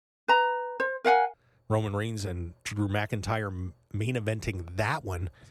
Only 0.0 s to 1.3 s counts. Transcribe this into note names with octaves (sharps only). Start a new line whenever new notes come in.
B4 A#5
C5
A#4 F5 F#5 G#5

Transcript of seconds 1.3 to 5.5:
Roman Reigns and Drew McIntyre m- main eventing that one.